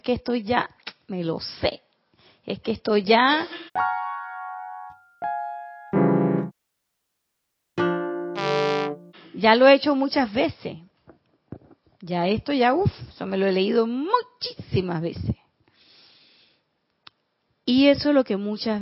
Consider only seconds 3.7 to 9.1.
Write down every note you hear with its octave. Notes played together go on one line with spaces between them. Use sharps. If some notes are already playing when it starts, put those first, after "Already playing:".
F#5 G#5 A#5 C#6 F6
F5 G#5
C#3 E3 F3 G3
F3 D4
D3 G3